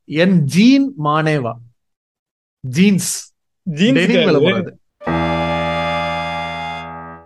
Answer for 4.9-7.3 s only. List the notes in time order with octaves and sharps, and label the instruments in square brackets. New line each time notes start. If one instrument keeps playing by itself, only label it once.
[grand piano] E2 [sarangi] D5 [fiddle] F5 G#5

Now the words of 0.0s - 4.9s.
என் ஜீன் மானேவா. ஜீன்ஸ். ஜீன்ஸ்